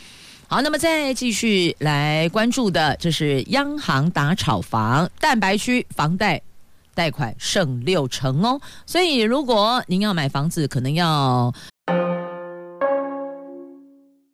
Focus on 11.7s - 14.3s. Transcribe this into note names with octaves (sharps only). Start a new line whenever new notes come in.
F3
C#4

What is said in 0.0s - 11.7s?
好，那么再继续来关注的，这是央行打炒房，蛋白区房贷。贷款剩六成哦，所以如果您要买房子，可能要